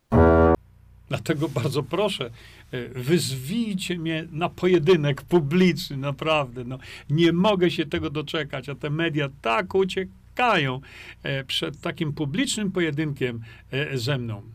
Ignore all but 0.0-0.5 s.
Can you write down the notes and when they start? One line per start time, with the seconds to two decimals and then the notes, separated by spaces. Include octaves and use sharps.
0.12 E2